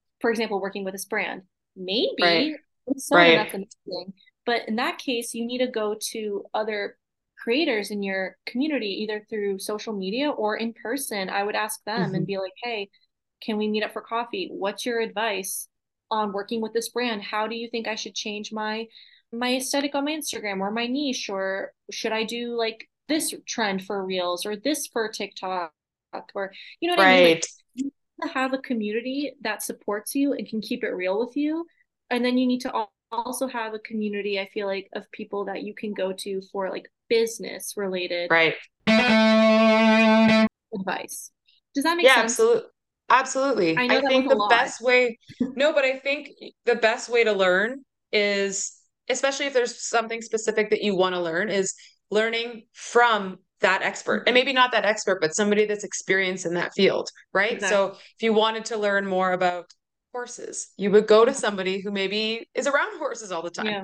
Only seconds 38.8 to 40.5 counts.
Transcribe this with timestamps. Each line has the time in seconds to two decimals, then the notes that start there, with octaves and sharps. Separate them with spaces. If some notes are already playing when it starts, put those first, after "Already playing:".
38.88 A3
38.98 B3
39.08 A3
40.29 A3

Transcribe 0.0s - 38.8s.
for example working with this brand maybe right. right. that's amazing but in that case you need to go to other creators in your community either through social media or in person i would ask them mm-hmm. and be like hey can we meet up for coffee? What's your advice on working with this brand? How do you think I should change my my aesthetic on my Instagram or my niche or should I do like this trend for reels or this for TikTok or you know what right. I mean? Like, you to have a community that supports you and can keep it real with you. And then you need to also have a community, I feel like, of people that you can go to for like business related right